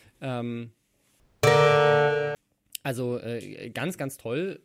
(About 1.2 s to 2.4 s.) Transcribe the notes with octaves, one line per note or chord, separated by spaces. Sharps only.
D3 A#3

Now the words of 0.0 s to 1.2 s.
Ähm,